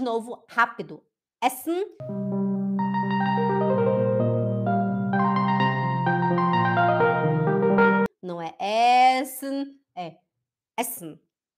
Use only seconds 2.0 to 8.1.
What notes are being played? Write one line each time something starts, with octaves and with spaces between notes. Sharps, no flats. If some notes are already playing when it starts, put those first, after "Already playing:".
Already playing: C3 D#5
G3
G3
G3
C3 A#5
A#5
G3
A#5
G5
C3 A#5
A#4
G3 G4
D#5
C5
A#2 A#4
C5
A#2
A#2 D#5
G3
G3 F5
C3
G3 G5
C6
A#5
C3 C6
A#5
C3 A#5
F3
F3 G5
A#5
F3
C6
A#2 A#5
G5
F3 F5
D#5
C3 A#4
D#3
G3 G4
A#4
G3
A#4